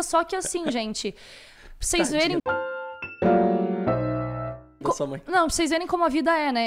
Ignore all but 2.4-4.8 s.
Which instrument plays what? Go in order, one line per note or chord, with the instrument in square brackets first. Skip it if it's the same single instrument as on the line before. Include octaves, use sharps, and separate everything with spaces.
[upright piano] C5 A5 F6
E7
F#3 G3 A3 A#3 F4
B1 D#4 C5 E5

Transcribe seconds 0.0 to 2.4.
Só que assim, gente. Pra vocês Tadinha verem.